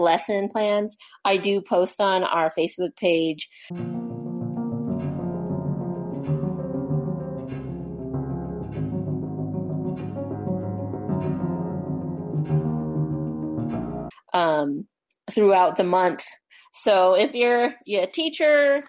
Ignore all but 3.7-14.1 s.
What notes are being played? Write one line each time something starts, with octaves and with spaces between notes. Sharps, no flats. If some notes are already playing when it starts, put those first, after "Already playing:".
Already playing: F3
A#2
A#3
A#2
F3
A#2
A#3
A#2
F#2
F#1
F3
G#3
F#2
F#1
F3
G#3
C#3
D#2
F#3
C4
C#3
D#2
F#3
C4
C3
C#2
F3
G#3
C3
C#2
F3
G#3
G#2
G#1
F#3
G#1
G#2
G#1
F#3
G#1
F#3
G#2
C#4
G#2
F#3
G#2
C#4
G#2
F#2
G#1
F3
G#3
F#2
G#1
F3
G#3
D#3
D#2
A#3
D#4
D#3
D#2
A#3
D#4
A#2
A#1
G#3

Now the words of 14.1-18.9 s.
um, throughout the month so if you're, you're a teacher,